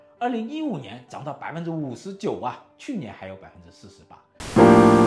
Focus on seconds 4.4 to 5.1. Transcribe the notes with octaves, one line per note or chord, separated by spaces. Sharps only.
A2 F3 A#3 D4 G4